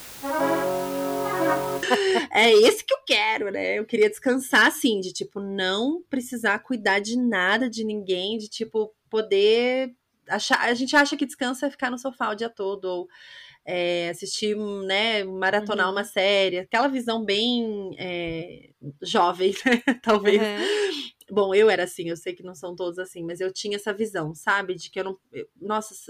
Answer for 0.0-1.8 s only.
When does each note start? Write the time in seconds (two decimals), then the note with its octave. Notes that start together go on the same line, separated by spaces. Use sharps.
0.23 C#4
0.31 D#4
0.38 C#3 F#3 C#4 E4
1.25 G#4
1.31 F#4
1.40 E4
1.46 D#4 F#4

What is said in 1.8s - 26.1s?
é esse que eu quero, né? Eu queria descansar assim, de tipo não precisar cuidar de nada de ninguém, de tipo poder achar, a gente acha que descansa é ficar no sofá o dia todo ou é, assistir, né, maratonar uhum. uma série, aquela visão bem é, jovem, né, talvez. Uhum. Bom, eu era assim, eu sei que não são todos assim, mas eu tinha essa visão, sabe? De que eu não. Eu, nossa,